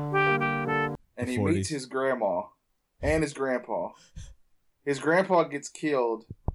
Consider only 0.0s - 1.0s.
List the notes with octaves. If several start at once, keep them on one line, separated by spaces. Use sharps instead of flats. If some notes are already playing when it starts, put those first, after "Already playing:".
Already playing: D3
G4
G3 A#3
G4
D3 A4